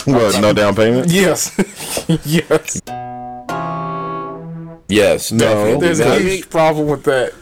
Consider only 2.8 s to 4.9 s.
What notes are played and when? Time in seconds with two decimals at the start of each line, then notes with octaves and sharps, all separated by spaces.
2.87 B2
3.49 C3 E3 C#4 F4 G4 G#4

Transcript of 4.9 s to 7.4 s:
Yes. No. There's a huge problem with that.